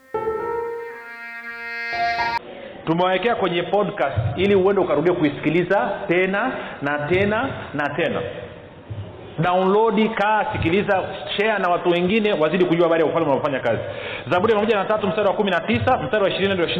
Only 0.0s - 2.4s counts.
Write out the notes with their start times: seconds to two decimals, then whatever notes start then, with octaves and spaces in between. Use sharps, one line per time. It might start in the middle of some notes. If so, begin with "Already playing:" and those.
Already playing: C4
0.14 A4
0.27 A4
0.39 A#4
0.91 A#3
1.42 A#3
1.93 F5
2.18 A#5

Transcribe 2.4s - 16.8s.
tumewawekea kwenye podcast ili uende ukarudia kuisikiliza tena na tena na tena. Download kaa sikiliza share na watu wengine wazidi kujua habari ya ufalme unaofanya kazi. Zaburi ya moja na tatu mstari wa kumi na tisa mstari wa ishirini hadi ishiri